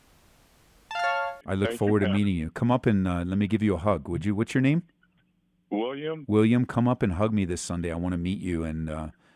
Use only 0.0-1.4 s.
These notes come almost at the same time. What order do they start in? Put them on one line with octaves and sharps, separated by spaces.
A5 F5 F6 C#5